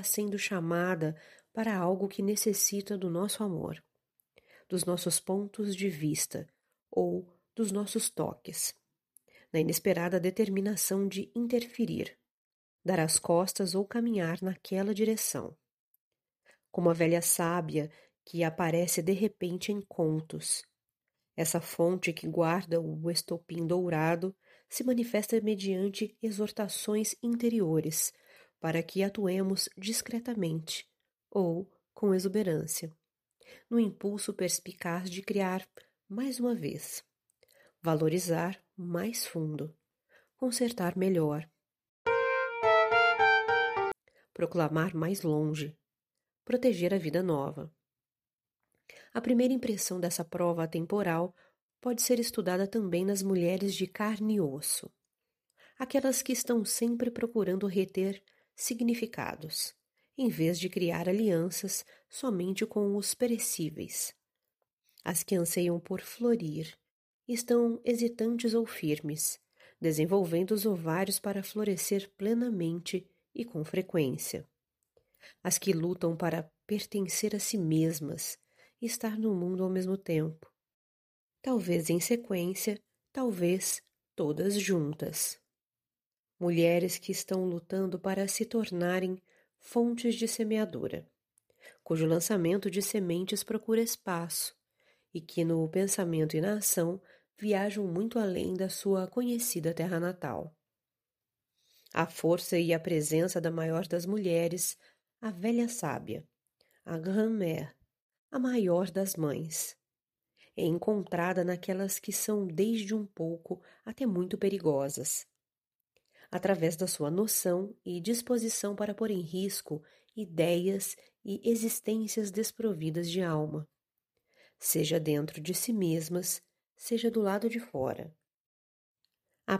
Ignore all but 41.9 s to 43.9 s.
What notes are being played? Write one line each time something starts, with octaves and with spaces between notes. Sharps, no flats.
A#4 C5
A4 E5
A#4 F5
A4 G5
A#4 G5
G4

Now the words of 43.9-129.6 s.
proclamar mais longe, proteger a vida nova. A primeira impressão dessa prova atemporal pode ser estudada também nas mulheres de carne e osso, aquelas que estão sempre procurando reter significados, em vez de criar alianças somente com os perecíveis. As que anseiam por florir estão hesitantes ou firmes, desenvolvendo os ovários para florescer plenamente e com frequência. as que lutam para pertencer a si mesmas e estar no mundo ao mesmo tempo. Talvez em sequência, talvez todas juntas. Mulheres que estão lutando para se tornarem fontes de semeadura, cujo lançamento de sementes procura espaço e que no pensamento e na ação viajam muito além da sua conhecida terra natal. A força e a presença da maior das mulheres, a velha sábia, a grand-mère, a maior das mães, é encontrada naquelas que são desde um pouco até muito perigosas. Através da sua noção e disposição para pôr em risco ideias e existências desprovidas de alma, seja dentro de si mesmas, seja do lado de fora. A